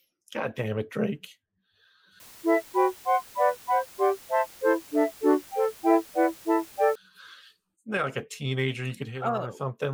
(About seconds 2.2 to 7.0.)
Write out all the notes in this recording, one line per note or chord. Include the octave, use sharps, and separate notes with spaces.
E4 A4 E5
F#4 C5 G5 B5
C5 F#5 C6
B4 D5 F#5 B5
C5 F#5 B5
G4 D5 F#5 C6
C5 E5 A5 C6
E4 A4 C5
D4 A4 E5
D4 F#4 A4
A4 C5 G5
E4 A4 E5 G5
E4 B4 D5 F#5
E4 A4 E5 A5
A4 D5 G5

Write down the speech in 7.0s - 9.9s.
Isn't like a teenager you could hit on Oh, or something?